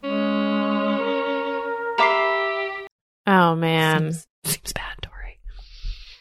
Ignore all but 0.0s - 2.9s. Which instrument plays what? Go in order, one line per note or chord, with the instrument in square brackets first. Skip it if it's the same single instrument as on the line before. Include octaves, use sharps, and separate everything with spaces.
[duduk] G#3 [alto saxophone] C#4
[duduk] A#4
[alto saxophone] G4 [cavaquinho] E5 B5 [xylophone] A#5 D6 C7